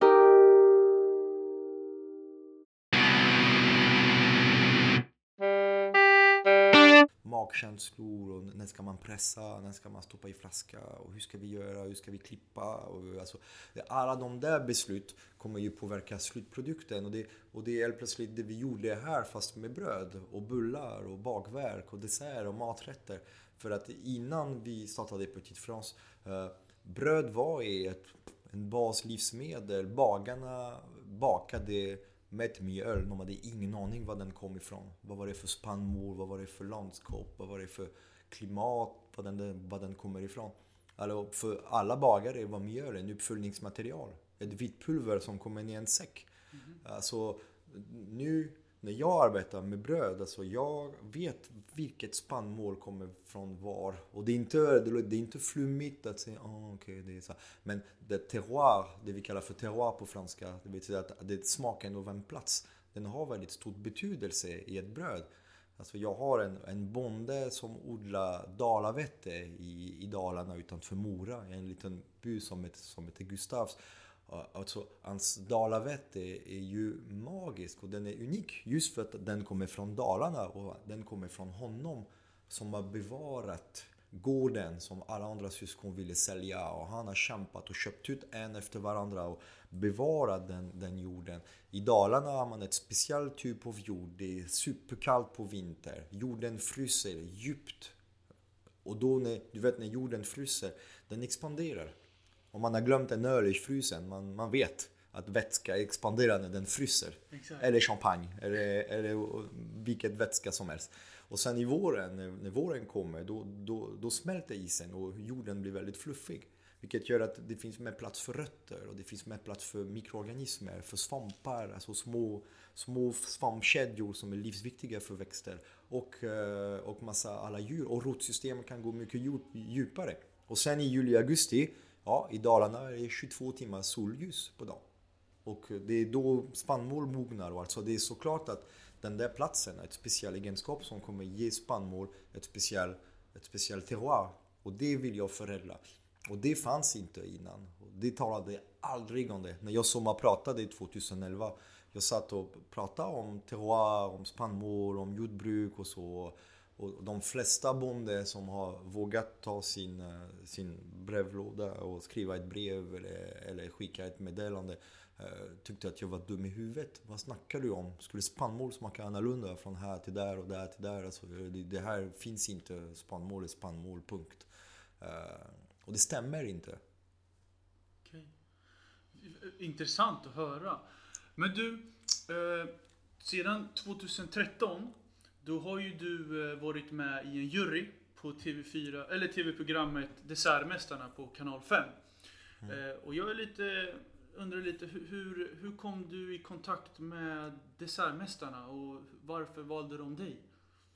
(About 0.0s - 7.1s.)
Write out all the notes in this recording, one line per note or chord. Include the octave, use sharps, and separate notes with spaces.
D#4 G4 A#4
C2 B2
G3
G4
G3
D4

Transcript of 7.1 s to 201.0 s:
magkänslor och när ska man pressa, när ska man stoppa i flaska och hur ska vi göra, hur ska vi klippa? Och, alltså, alla de där beslut kommer ju påverka slutprodukten och det, och det är helt plötsligt det vi gjorde här fast med bröd och bullar och bakverk och dessert och maträtter. För att innan vi startade Petit France, eh, bröd var ett en baslivsmedel. Bagarna bakade med mjöl. De hade ingen aning var den kom ifrån. Vad var det för spannmål? Vad var det för landskap? Vad var det för klimat? Var den, var den kommer ifrån? Alltså för alla bagare var mjöl en uppföljningsmaterial. Ett vitt pulver som kommer i en säck. Mm. Alltså, nu när jag arbetar med bröd, alltså jag vet vilket spannmål kommer från var. Och det är inte, det är inte flummigt att säga ah, oh, okay, det är så. Men det terroir, det vi kallar för terroir på franska, det betyder att det är smaken av en plats. Den har väldigt stor betydelse i ett bröd. Alltså jag har en, en bonde som odlar dalavete i, i Dalarna utanför Mora, i en liten by som heter, som heter Gustavs. Alltså, hans dalavett är, är ju magisk och den är unik just för att den kommer från Dalarna och den kommer från honom som har bevarat gården som alla andra syskon ville sälja och han har kämpat och köpt ut en efter varandra och bevarat den, den jorden. I Dalarna har man ett speciell typ av jord. Det är superkallt på vinter. Jorden fryser djupt. Och då när, du vet när jorden fryser, den expanderar. Om man har glömt en öl i frysen, man, man vet att vätska expanderar när den fryser. Exakt. Eller champagne, eller, eller vilket vätska som helst. Och sen i våren, när, när våren kommer, då, då, då smälter isen och jorden blir väldigt fluffig. Vilket gör att det finns mer plats för rötter och det finns mer plats för mikroorganismer, för svampar, alltså små, små svampkedjor som är livsviktiga för växter. Och, eh, och massa alla djur. Och rotsystemet kan gå mycket djupare. Och sen i juli-augusti, ja, i Dalarna är det 22 timmar solljus på dagen. Och eh, det är då spannmål mognar och alltså det är såklart att den där platsen, ett speciell egenskap som kommer ge spannmål ett speciellt ett speciell terroir. Och det vill jag förädla. Och det fanns inte innan. Och det talade aldrig om det. När jag sommarpratade 2011, jag satt och pratade om terroir, om spannmål, om jordbruk och så. Och de flesta bönder som har vågat ta sin, eh, sin brevlåda och skriva ett brev eller, eller skicka ett meddelande eh, tyckte att jag var dum i huvudet. Vad snackar du om? Skulle spannmål smaka annorlunda från här till där och där till där? Alltså, det, här finns inte. Spannmål är spannmål, punkt. Eh, och det stämmer inte. Okej. Intressant att höra. Men du, eh, sedan 2013 då har ju du varit med i en jury på TV4, eller TV-programmet Dessertmästarna på kanal 5. Mm. Och jag är lite undrar lite, hur, hur kom du i kontakt med Dessertmästarna och varför valde de dig?